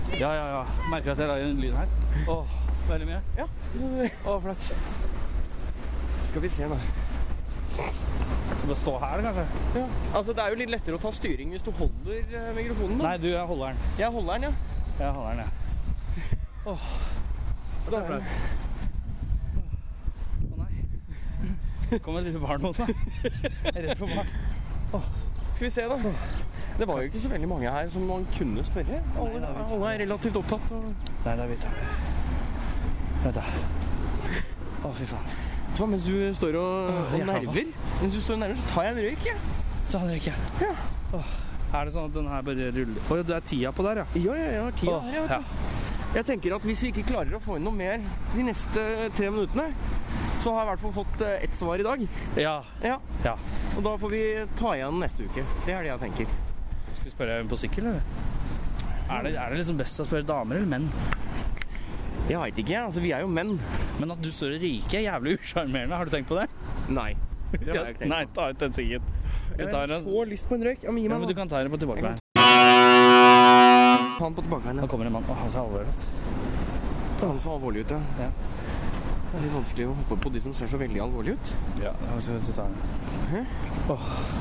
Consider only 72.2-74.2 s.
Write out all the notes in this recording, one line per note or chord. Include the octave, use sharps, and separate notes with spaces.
B3 F#4